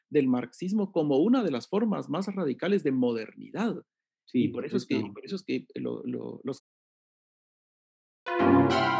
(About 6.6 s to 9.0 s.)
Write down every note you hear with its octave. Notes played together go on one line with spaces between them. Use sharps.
F4 B4
G2 C3 A#3 C#4 E4 F4
E5 F#5 G5 B5 C6 F6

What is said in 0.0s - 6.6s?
del marxismo como una de las formas más radicales de modernidad. Sí, y por eso, es que, por eso es que los